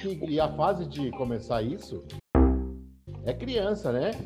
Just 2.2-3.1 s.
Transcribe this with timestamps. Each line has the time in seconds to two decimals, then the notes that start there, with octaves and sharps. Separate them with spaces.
2.35 C2